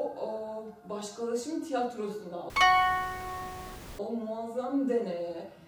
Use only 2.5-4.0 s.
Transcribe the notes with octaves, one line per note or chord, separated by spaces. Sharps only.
F#4 C#6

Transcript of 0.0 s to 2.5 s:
o başkalaşım tiyatrosuna,